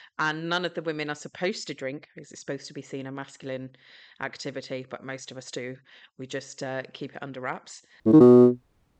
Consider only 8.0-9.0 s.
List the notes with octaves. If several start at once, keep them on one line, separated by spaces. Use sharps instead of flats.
A2
D#3
B2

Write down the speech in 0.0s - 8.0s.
And none of the women are supposed to drink because it's supposed to be seen a masculine activity, but most of us do. We just uh, keep it under wraps